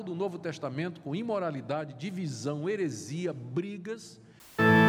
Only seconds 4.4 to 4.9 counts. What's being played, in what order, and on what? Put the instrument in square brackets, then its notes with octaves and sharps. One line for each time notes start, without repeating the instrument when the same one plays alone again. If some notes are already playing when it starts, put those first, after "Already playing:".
[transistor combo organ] A2 E3 A4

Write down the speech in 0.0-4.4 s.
do Novo Testamento, com imoralidade, divisão, heresia, brigas